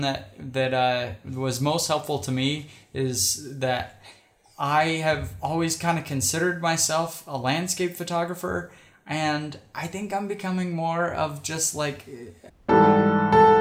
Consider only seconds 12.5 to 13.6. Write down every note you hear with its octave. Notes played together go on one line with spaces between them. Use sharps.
G#2 E3 G3 A4
A4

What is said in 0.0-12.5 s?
that that uh, was most helpful to me is that I have always kind of considered myself a landscape photographer, and I think I'm becoming more of just like